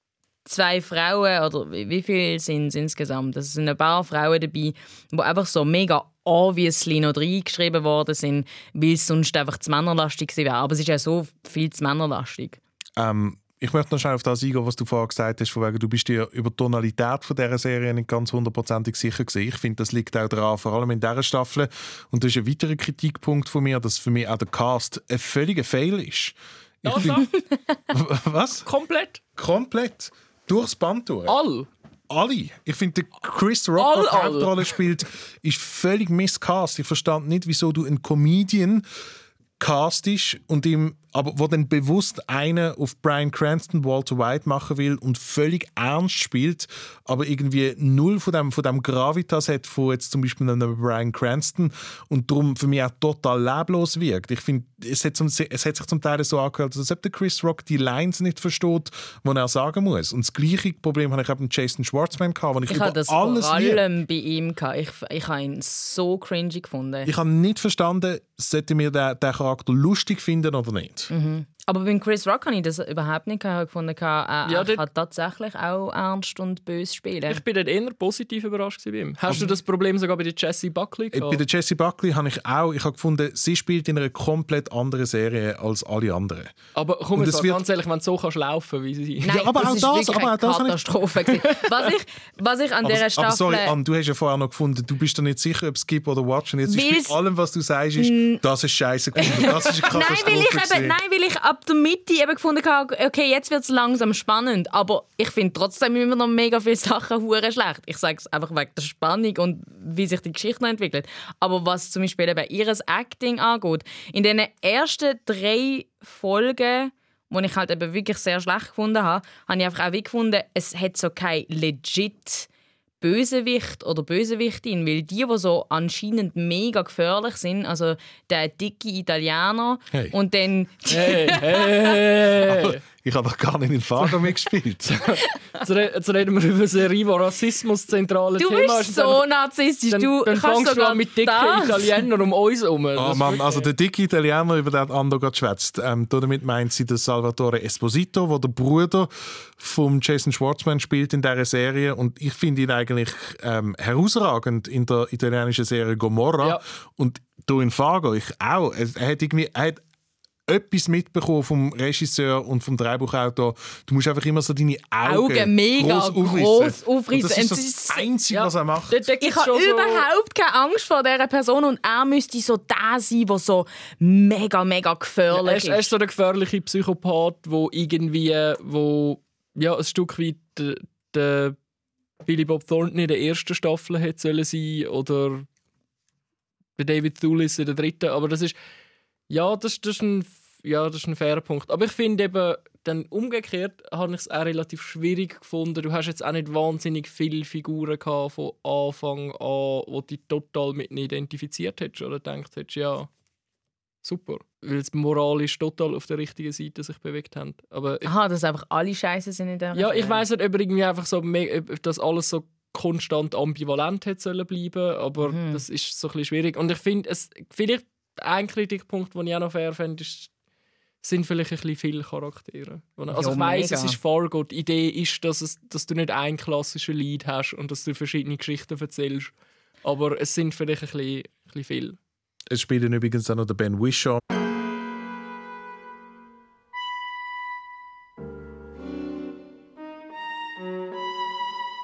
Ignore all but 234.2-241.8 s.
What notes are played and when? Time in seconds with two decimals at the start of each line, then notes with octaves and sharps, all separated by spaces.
234.30 F#3 A3 A#3 G#4 B4 G6
236.73 B5
238.17 D2 G3 A#4
238.75 F#3 C4 D4
239.77 D#4
240.12 A#5
240.59 F#3
240.94 B5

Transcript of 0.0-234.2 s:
zwei Frauen, oder wie wie viele sind es insgesamt? Es sind ein paar Frauen dabei, die einfach so mega obviously noch reingeschrieben worden sind, weil es sonst einfach zu männerlastig gewesen wäre. Aber es ist ja so viel zu männerlastig. ähm, ich möchte noch schnell auf das eingehen, was du vorher gesagt hast, von wegen, du bist dir über die Tonalität von dieser Serie nicht ganz hundertprozentig sicher gewesen. Ich finde, das liegt auch daran, vor allem in dieser Staffel. Und das ist ein weiterer Kritikpunkt von mir, dass für mich auch der Cast ein völliger Fail ist. Ich Ja, find- was? Komplett. Komplett. Durchs Band durch. All. Alle. Ich finde, Chris Rock, All, der die. Hauptrolle spielt, ist völlig miscast. Ich verstand nicht, wieso du einen Comedian castest und ihm, aber wo dann bewusst einen auf Brian Cranston, Walter White machen will und völlig ernst spielt, aber irgendwie null von dem, von dem Gravitas hat von jetzt zum Beispiel einem Brian Cranston und darum für mich auch total leblos wirkt. Ich finde, es, hat zum- es hat sich zum Teil so angehört, als ob der Chris Rock die Lines nicht versteht, die er sagen muss. Und das gleiche Problem habe ich auch mit Jason Schwartzman gehabt, wo ich, Ich über das alles vor allem bei ihm gehabt. Ich, ich habe ihn so cringy gefunden. Ich habe nicht verstanden, sollte mir der, der Charakter lustig finden oder nicht. Mm-hmm. Aber beim Chris Rock habe ich das überhaupt nicht gefunden. Er Ja, ja, kann tatsächlich auch ernst und böse spielen. Ich bin dann eher positiv überrascht gewesen bei ihm. Hast du das Problem sogar bei der Jessie Buckley Äh, gehabt? Bei der Jessie Buckley habe ich auch, ich habe gefunden, sie spielt in einer komplett anderen Serie als alle anderen. Aber komm, es wird- ganz ehrlich, wenn du so kannst laufen wie sie. Nein, aber das auch ist das- aber auch eine das ich- Katastrophe. gewesen. was, ich, was ich an Aber, dieser Staffel... aber sorry, Ann, du hast ja vorher noch gefunden, du bist dir nicht sicher, ob Skip oder Watch. Und jetzt ist bei allem, was du sagst, ist, das ist scheiße gefunden, das ist eine Nein Katastrophe. weil, ich eben, nein, weil ich ab der Mitte eben gefunden okay, jetzt wird es langsam spannend. Aber ich finde trotzdem immer noch mega viele Sachen hure schlecht. Ich sage es einfach wegen der Spannung und wie sich die Geschichte entwickelt. Aber was zum Beispiel eben ihres Acting angeht, in den ersten drei Folgen, die ich halt eben wirklich sehr schlecht gefunden habe, habe ich einfach auch wie gefunden, es hat so kein legit Bösewicht oder Bösewichtin, weil die, die so anscheinend mega gefährlich sind, also der dicke Italiener Hey. und dann Hey, hey, hey. Ich habe gar nicht in Fargo mitgespielt. Jetzt, re jetzt reden wir über eine Serie, wo Rassismus zentrale Du Thema bist ist. so Dann- narzisstisch. dann, du dann kannst fängst du sogar an mit dicken das. Italienern um uns herum. Oh ist Mann, also der dicke Italiener, über den Ando gerade schwätzt. Ähm, damit meint sie den Salvatore Esposito, der der Bruder von Jason Schwartzman spielt in dieser Serie. Und ich finde ihn eigentlich ähm, herausragend in der italienischen Serie Gomorra. Ja. Und hier in Fargo, ich auch. Er hat irgendwie... Er hat etwas mitbekommen vom Regisseur und vom Drehbuchautor. Du musst einfach immer so deine Augen, Augen mega gross aufrissen. gross das ist das Einzige, Ja, was er macht. dort- dort Ich habe schon so- überhaupt keine Angst vor dieser Person und er müsste so der sein, der so mega, mega Er gefährlich ist, er ist ist. so der gefährliche Psychopath, wo irgendwie, wo ja, ein Stück weit der, der Billy Bob Thornton in der ersten Staffel hätte sollen sein oder der David Thewlis in der dritten. Aber das ist ja, das, das ist ein ja, das ist ein fairer Punkt. Aber ich finde eben, dann umgekehrt habe ich es auch relativ schwierig gefunden. Du hast jetzt auch nicht wahnsinnig viele Figuren gehabt von Anfang an, wo dich total mit ihnen identifiziert hättest oder gedacht hättest, ja, super. Weil es moralisch total auf der richtigen Seite sich bewegt haben. Aber ich, Aha, dass einfach alle Scheiße sind in der ja, ich weiß nicht, ob irgendwie einfach so, me- ob das alles so konstant ambivalent hätte sollen bleiben, aber Mhm. das ist so ein bisschen schwierig. Und ich finde, es vielleicht ein Kritikpunkt, den ich auch noch fair finde, ist, sind vielleicht ein bisschen viele Charaktere. Also Ja, ich weiss, mega. es ist Fargo. Die Idee ist, dass, es, dass du nicht einen klassischen Lead hast und dass du verschiedene Geschichten erzählst. Aber es sind vielleicht ein bisschen, ein bisschen viele. Es spielen übrigens auch noch der Ben Whishaw